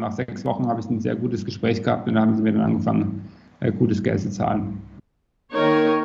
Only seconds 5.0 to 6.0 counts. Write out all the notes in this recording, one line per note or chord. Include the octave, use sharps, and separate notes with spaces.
D#3 A#3 D#4 A#4 C#5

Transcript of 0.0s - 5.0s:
Nach sechs Wochen habe ich ein sehr gutes Gespräch gehabt und dann haben sie mir dann angefangen, äh, gutes Geld zu zahlen.